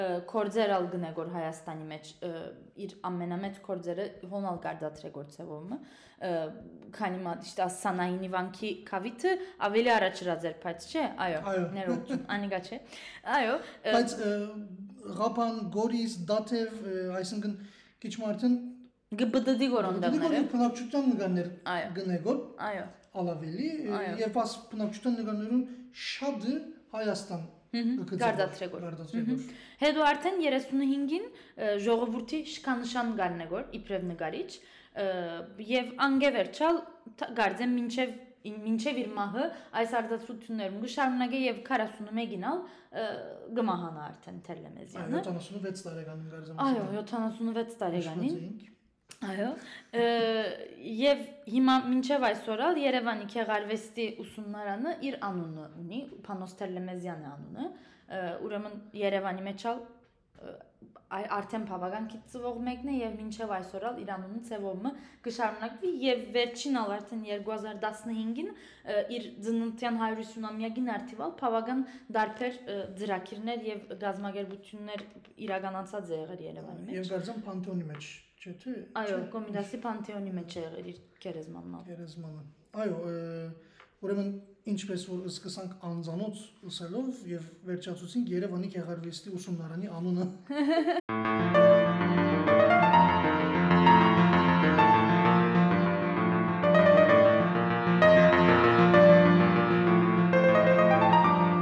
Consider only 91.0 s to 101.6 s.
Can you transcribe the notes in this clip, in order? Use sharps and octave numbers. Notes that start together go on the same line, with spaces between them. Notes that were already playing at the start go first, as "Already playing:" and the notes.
A2
A2
F3
A2 D5
A2
F3
G2
G2
D#3
A2 D5
D#5
A2
F5
F3 A5
F2 A#5
F2
D#3
F2
F3
F2
A2 A#5
A2
F3
F2
F2
D#3
A2 A5
A2
F3
A#2
A#2
F3
G2
G2
F3
A2
A2
F3
G2 D5
D#5
G2
D5
D#3 D#5
A2 D5
A2
F3
A#2
A#2
F3
F2 D#5
F3
F2
A#2
A#2
F3
G2 D5
F3
G2
A#2
A#2
F3
A2
A2
F3
A2 C5
C5
A2
D#5
F3 C5
A2 D#5
G5
A2
A5
F3 A#5
G2 D6
F3